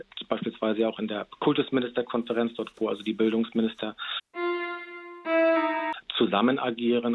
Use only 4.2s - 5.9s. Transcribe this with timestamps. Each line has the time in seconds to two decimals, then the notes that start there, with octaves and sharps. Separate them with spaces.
4.35 F4
5.26 E4
5.56 D#4